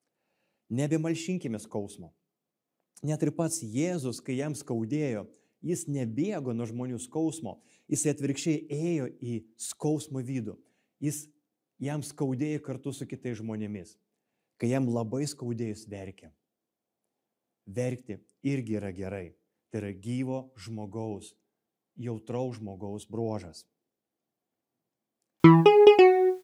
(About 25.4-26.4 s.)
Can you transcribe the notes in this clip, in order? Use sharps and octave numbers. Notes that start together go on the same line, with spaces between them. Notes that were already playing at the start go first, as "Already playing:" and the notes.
E3
G#4
G#4
F#4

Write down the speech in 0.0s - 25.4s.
Nebemalšinkime skausmo. Net ir pats Jėzus, kai jam skaudėjo, jis nebėgo nuo žmonių skausmo, jis atvirkščiai ėjo į skausmo vidų. Jis jam skaudėjo kartu su kitais žmonėmis. Kai jam labai skaudėjus verkė. Verkti irgi yra gerai. Tai yra gyvo žmogaus, jautraus žmogaus bruožas.